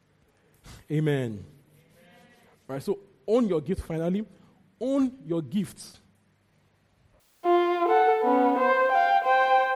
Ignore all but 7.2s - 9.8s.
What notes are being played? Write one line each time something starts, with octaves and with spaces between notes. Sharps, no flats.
F4
A4 F#5
B3 C#4
C5
F5 G5
C5 G5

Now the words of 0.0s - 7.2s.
Amen. All right, so own your gift finally. Own your gifts.